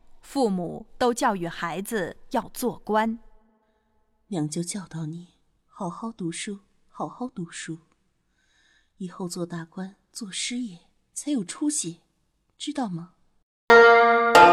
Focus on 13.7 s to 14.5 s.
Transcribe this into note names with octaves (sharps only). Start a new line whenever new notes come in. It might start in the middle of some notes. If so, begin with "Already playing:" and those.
Already playing: A#3
F3